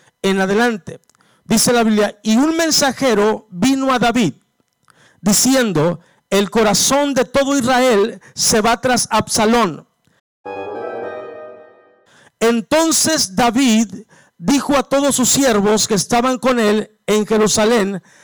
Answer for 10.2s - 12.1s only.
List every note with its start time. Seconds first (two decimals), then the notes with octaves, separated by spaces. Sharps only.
10.45 G2 G#5
10.56 G2
10.64 G#2
10.74 A#2 G5
10.81 B2 E5
10.88 G5
10.93 A#2
11.02 G2 D#5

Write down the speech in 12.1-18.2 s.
Entonces David dijo a todos sus siervos que estaban con él en Jerusalén,